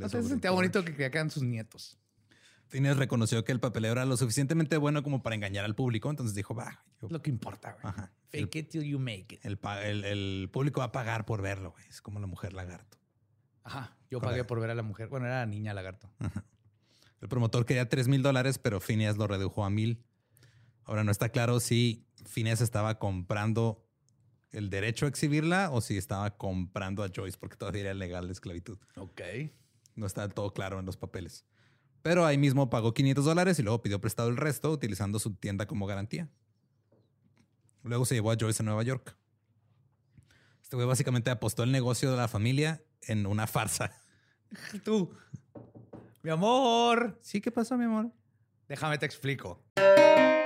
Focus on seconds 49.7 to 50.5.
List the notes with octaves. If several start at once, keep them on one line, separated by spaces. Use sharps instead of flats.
G3
D#4
C4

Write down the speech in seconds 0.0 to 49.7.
No se sentía bonito que quedan sus nietos. Phineas reconoció que el papeleo era lo suficientemente bueno como para engañar al público. Entonces dijo, va. Lo que importa, güey. Fake it till you make it. El, público va a pagar por verlo, güey. Es como la mujer lagarto. Ajá. Yo pagué por ver a la mujer. Bueno, era la niña lagarto. El promotor quería 3 mil dólares, pero Phineas lo redujo a mil. Ahora no está claro si Phineas estaba comprando el derecho a exhibirla o si estaba comprando a Joyce porque todavía era legal la esclavitud. Ok. No está todo claro en los papeles. Pero ahí mismo pagó 500 dólares y luego pidió prestado el resto utilizando su tienda como garantía. Luego se llevó a Joyce a Nueva York. Este güey básicamente apostó el negocio de la familia en una farsa. Tú, mi amor. Sí, ¿qué pasó, mi amor? Déjame te explico.